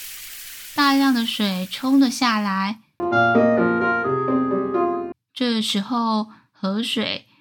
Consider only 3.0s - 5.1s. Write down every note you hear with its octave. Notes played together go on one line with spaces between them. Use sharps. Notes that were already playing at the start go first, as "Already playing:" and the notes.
Already playing: F3 F4
A#2 F5
A#3 D#5
F3 A#4
F4 A#4
C3 G#4
C4
G3
F4